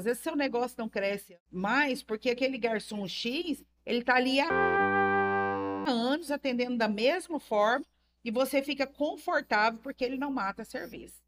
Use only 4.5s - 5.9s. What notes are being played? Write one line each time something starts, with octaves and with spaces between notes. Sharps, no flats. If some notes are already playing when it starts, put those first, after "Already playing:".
Already playing: F2 G4
G2